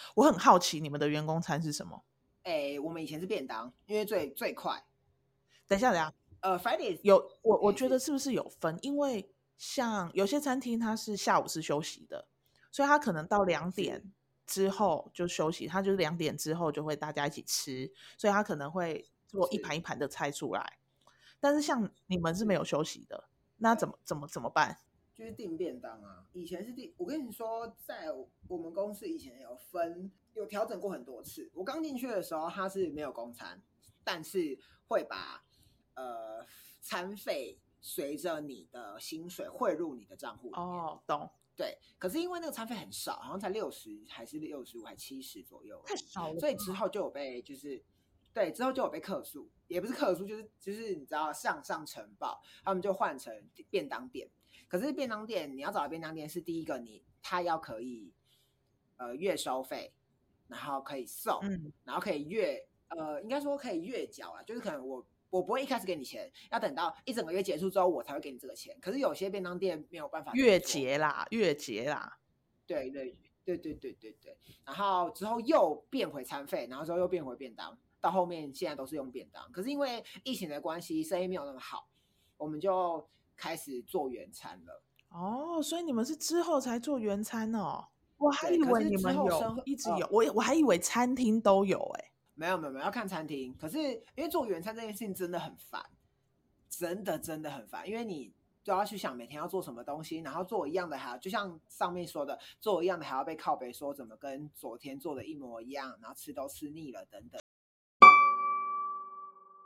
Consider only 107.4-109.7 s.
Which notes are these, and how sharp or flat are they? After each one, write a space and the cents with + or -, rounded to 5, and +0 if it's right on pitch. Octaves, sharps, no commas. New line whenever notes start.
D6 -20